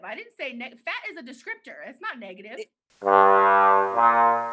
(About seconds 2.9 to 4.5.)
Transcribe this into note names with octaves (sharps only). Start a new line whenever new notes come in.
G2
A#2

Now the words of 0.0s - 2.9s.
I didn't say neg- fat is a descriptor. It's not negative. It-